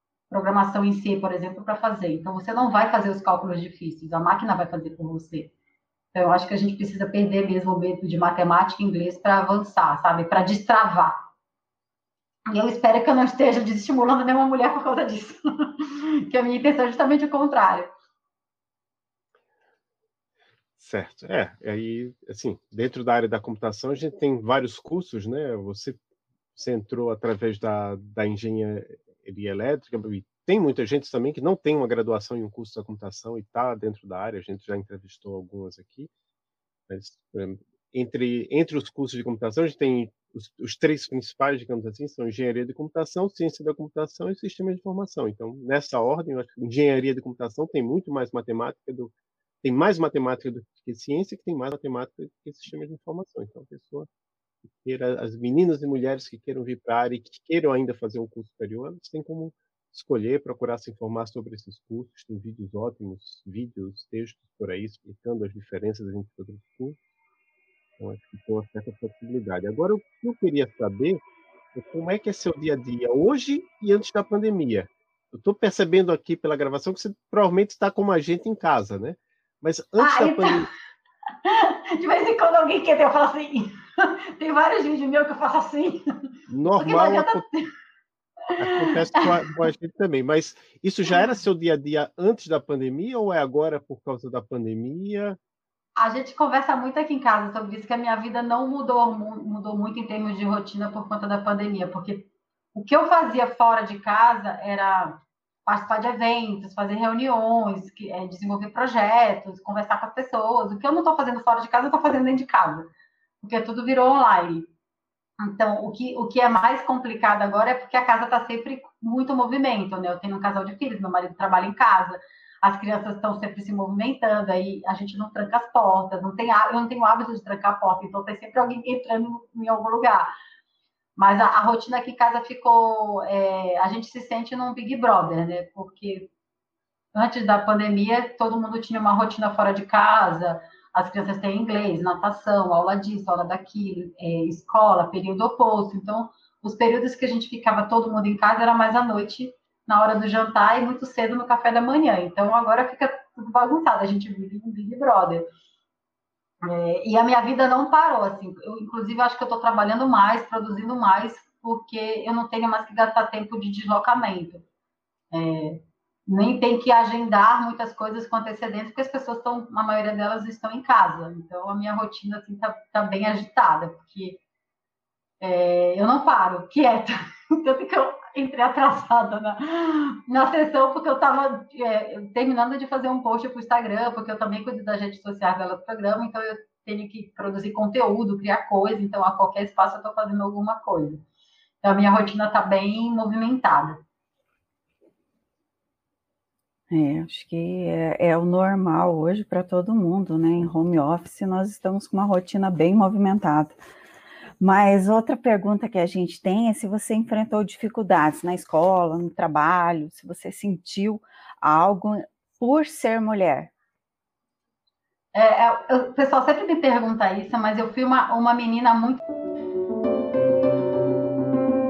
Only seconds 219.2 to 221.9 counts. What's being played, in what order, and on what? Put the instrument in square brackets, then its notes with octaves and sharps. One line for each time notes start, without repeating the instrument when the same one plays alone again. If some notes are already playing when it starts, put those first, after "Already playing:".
Already playing: [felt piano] E5
[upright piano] D4
F#3
F#3
F#3
A3
[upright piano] C4 [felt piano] D5
[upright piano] C4
[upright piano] C3 [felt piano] C5
[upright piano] F#3
[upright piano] C3 [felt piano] D5
[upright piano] F#3
[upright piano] C3 [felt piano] D5
[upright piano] C3
C3
C3
C4
C4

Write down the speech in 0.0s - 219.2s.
programação em si, por exemplo, para fazer. Então, você não vai fazer os cálculos difíceis, a máquina vai fazer por você. Então, eu acho que a gente precisa perder mesmo o medo de matemática e inglês para avançar, sabe? Para destravar. E eu espero que eu não esteja desestimulando nenhuma mulher por causa disso. que a minha intenção é justamente o contrário. Certo. É, aí, assim, dentro da área da computação, a gente tem vários cursos, né? Você, você entrou através da, da engenharia elétrica, e tem muita gente também que não tem uma graduação em um curso da computação e está dentro da área, a gente já entrevistou algumas aqui. Mas, entre, entre os cursos de computação, a gente tem os, os, três principais, digamos assim, são engenharia de computação, ciência da computação e sistema de informação. Então, nessa ordem, eu acho que engenharia de computação tem muito mais matemática do tem mais matemática do que ciência, que tem mais matemática do que sistema de informação. Então, a pessoa que queira, as meninas e mulheres que queiram vir para a área e que queiram ainda fazer um curso superior, elas têm como escolher, procurar se informar sobre esses cursos. Tem vídeos ótimos, vídeos, textos por aí explicando as diferenças entre todos os cursos. Então, acho que tem uma certa flexibilidade. Agora, o que eu queria saber é como é que é seu dia a dia hoje e antes da pandemia. Eu estou percebendo aqui pela gravação que você provavelmente está como a gente em casa, né? Mas antes ah, da então... pandemia. De vez em quando alguém quer ter, eu falo assim. Tem vários vídeos meus que eu faço assim. Normal. Acontece com a, com a, gente também, mas isso já era seu dia a dia antes da pandemia ou é agora por causa da pandemia? A gente conversa muito aqui em casa sobre isso, que a minha vida não mudou, mudou muito em termos de rotina por conta da pandemia, porque o que eu fazia fora de casa era participar de eventos, fazer reuniões, é, desenvolver projetos, conversar com as pessoas. O que eu não estou fazendo fora de casa, eu estou fazendo dentro de casa, porque tudo virou online. Então, o que, o que é mais complicado agora é porque a casa está sempre muito movimento, né? Eu tenho um casal de filhos, meu marido trabalha em casa, as crianças estão sempre se movimentando, aí a gente não tranca as portas, não tem, eu não tenho hábito de trancar a porta, então tem sempre alguém entrando em algum lugar. Mas a, a rotina aqui em casa ficou. É, a gente se sente num Big Brother, né? Porque antes da pandemia, todo mundo tinha uma rotina fora de casa, as crianças têm inglês, natação, aula disso, aula daquilo, é, escola, período oposto. Então, os períodos que a gente ficava todo mundo em casa era mais à noite, na hora do jantar e muito cedo no café da manhã. Então, agora fica tudo bagunçado, a gente vive um Big Brother. É, e a minha vida não parou, assim. Eu, inclusive, acho que eu estou trabalhando mais, produzindo mais, porque eu não tenho mais que gastar tempo de deslocamento. É, nem tem que agendar muitas coisas com antecedência, porque as pessoas estão, a maioria delas estão em casa. Então, a minha rotina, assim, tá, tá bem agitada, porque é, eu não paro, quieta. Tanto que eu entrei atrasada na, na sessão, porque eu estava é, terminando de fazer um post para o Instagram, porque eu também cuido das redes sociais dela do programa, então eu tenho que produzir conteúdo, criar coisa, então a qualquer espaço eu estou fazendo alguma coisa. Então a minha rotina está bem movimentada. É, acho que é, é o normal hoje para todo mundo, né? Em home office nós estamos com uma rotina bem movimentada. Mas outra pergunta que a gente tem é se você enfrentou dificuldades na escola, no trabalho, se você sentiu algo por ser mulher. É, é o pessoal sempre me pergunta isso, mas eu fui uma, uma menina muito